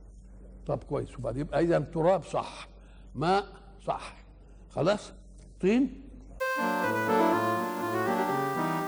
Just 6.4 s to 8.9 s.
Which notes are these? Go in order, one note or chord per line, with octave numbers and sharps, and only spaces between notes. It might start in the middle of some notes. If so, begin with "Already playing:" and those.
Already playing: C5
F#3 A#3 D4
A2 B4
B4
F#3 A#3 D4 A4
E4
A2 F4
F#3 A#3 D4
A2 F4
F#4
F#3 A#3 D4 G4
G4
C#3
E3 G3 B3 D#4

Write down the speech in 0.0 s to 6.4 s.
طب كويس. وبعد يبقى إذا تراب صح. ماء صح. خلاص؟ طين